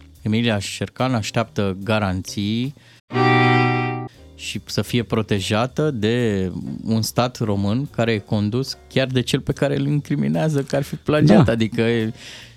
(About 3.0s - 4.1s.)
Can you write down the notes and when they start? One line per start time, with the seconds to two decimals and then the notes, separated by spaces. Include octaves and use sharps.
3.12 B2 D#4 G4